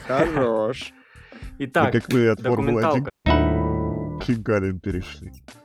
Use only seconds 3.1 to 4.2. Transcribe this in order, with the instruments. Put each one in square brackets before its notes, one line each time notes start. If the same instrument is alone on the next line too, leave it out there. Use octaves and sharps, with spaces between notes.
[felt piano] D#1 D4 B5 [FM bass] D#2 [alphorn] A2 [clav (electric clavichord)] D#4 E5 F#5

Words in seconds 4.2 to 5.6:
к хинкалям перешли.